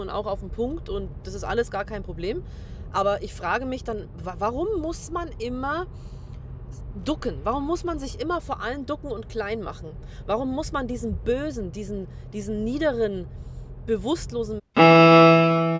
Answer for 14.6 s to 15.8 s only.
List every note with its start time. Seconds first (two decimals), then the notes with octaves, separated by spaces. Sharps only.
14.77 E3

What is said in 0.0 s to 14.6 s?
und auch auf den Punkt und das ist alles gar kein Problem. Aber ich frage mich dann, warum muss man immer ducken? Warum muss man sich immer vor allem ducken und klein machen? Warum muss man diesen bösen, diesen, diesen niederen, bewusstlosen